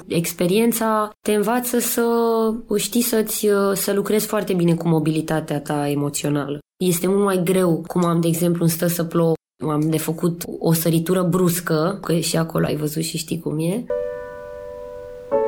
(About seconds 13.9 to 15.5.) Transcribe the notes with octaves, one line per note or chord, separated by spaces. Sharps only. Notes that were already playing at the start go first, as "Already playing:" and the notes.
Already playing: B4 D5
A4 C#5